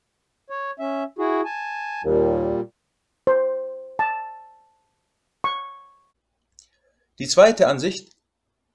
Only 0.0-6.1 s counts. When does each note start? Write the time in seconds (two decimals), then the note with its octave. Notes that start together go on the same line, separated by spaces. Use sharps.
0.50 C#5
0.79 C#4 E5
1.19 E4 F#4 G#4
1.45 G#5 A5
2.04 D#2 A#2 G3
3.27 C5
3.99 A5
5.44 C#6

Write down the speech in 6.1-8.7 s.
Die zweite Ansicht,